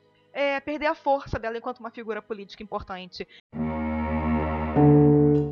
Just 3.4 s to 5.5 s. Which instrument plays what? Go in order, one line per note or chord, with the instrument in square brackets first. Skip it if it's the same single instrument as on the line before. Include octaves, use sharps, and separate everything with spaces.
[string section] D#2
[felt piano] D3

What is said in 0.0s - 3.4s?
é, perder a força dela enquanto uma figura política importante.